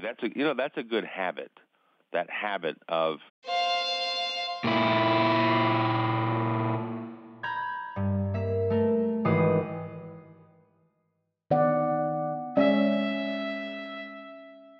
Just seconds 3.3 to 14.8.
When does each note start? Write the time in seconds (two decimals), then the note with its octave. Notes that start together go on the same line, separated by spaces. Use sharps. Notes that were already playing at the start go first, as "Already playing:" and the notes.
3.47 C5 F5
4.64 A#2 E4
7.43 A#5 B5 F6 G6 G#6
7.96 G2
8.34 A#3 E5 B6
8.70 A3 A#4
9.25 G#1 E3 G4 B4 D#6 C7
11.51 D#3 B3 D5 F#5
12.57 G#3 C#4 D5 E5